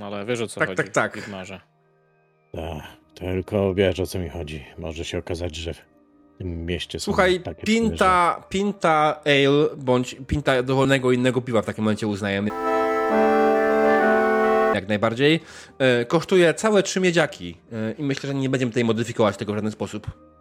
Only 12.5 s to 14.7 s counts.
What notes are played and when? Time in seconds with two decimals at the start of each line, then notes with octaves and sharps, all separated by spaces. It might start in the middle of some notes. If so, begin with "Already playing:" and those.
Already playing: C4 E4 A4
12.66 E5
13.10 A3 D4 G4 E5
13.54 D5
13.69 C5
13.83 D5
13.99 A3 C4 F#4 F#5
14.43 E5